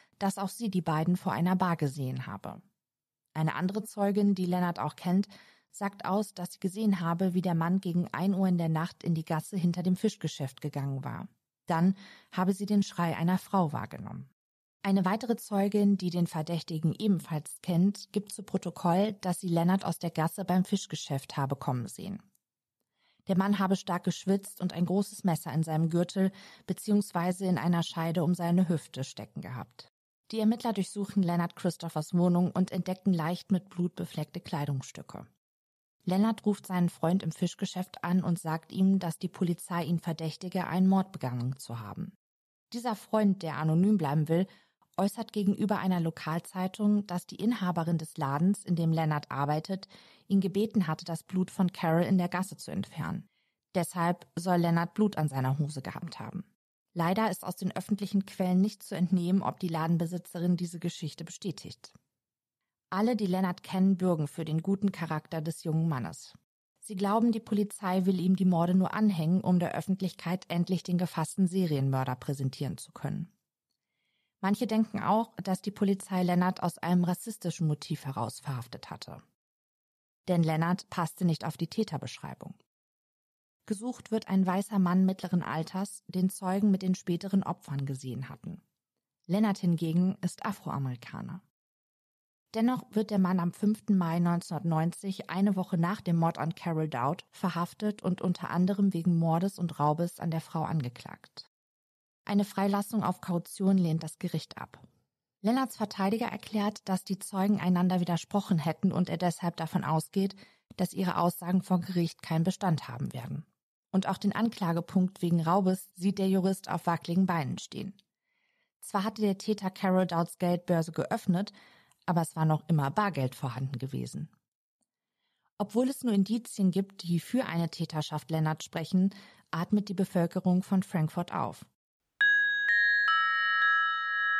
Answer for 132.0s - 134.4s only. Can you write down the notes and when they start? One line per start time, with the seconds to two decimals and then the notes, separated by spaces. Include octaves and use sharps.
132.21 G#6
132.69 A#6
133.08 E6
133.62 G#6